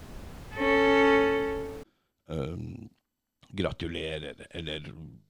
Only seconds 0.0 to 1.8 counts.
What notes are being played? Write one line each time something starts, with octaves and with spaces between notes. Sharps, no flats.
C#4 A4